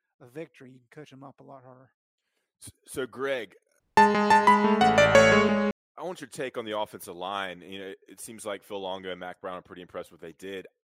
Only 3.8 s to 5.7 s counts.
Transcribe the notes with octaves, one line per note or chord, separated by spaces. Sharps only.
G#3 A5
G#3
G#3 A5
G#3 B5
A3
A1 F#5
A1 D5
A3 C#5
G#3
G#3